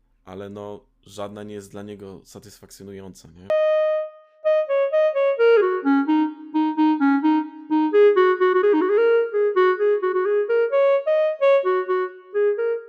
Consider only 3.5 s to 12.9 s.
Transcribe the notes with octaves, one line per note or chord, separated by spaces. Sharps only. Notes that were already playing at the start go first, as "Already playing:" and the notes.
Already playing: D#5
D#5
C#5
D#5
C#5
A#4
G#4
F#4
C#4
D#4
D#4
D#4
C#4
D#4
D#4
G#4
F#4
F#4
F#4
G#4
D#4
F#4
G#4
A#4
G#4
F#4
G#4
F#4
F#4
G#4
A#4
C#5
D#5
C#5
F#4
F#4
G#4
A#4